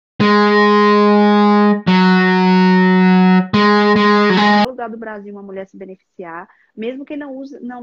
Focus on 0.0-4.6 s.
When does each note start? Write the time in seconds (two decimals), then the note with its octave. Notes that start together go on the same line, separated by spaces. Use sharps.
0.21 G#3
1.88 F#3
3.54 G#3
3.96 G#3
4.30 F#3
4.37 G#3